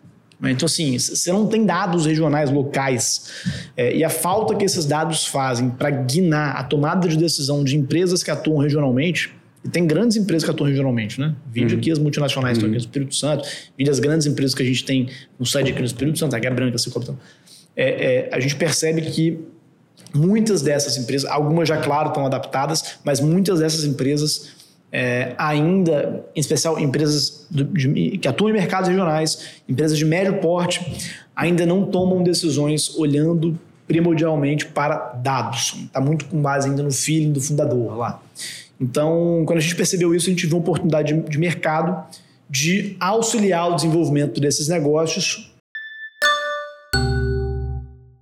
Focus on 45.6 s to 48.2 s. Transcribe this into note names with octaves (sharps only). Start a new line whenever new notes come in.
A6
D5 D6 F#6 A6
C#2 B2 G4 F#6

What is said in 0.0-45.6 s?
Então, assim, você não tem dados regionais, locais. É, e a falta que esses dados fazem para guinar a tomada de decisão de empresas que atuam regionalmente e tem grandes empresas que atuam regionalmente, né? Vídeo uhum. aqui as multinacionais uhum. estão aqui no Espírito Santo, vídeo as grandes empresas que a gente tem no site aqui no Espírito Santo, a Guia Branca, assim, então, é, é, a gente percebe que muitas dessas empresas, algumas já, claro, estão adaptadas, mas muitas dessas empresas é, ainda, em especial empresas do, de, que atuam em mercados regionais, empresas de médio porte, ainda não tomam decisões olhando primordialmente para dados. Está muito com base ainda no feeling do fundador lá. Então, quando a gente percebeu isso, a gente viu uma oportunidade de, mercado de auxiliar o desenvolvimento desses negócios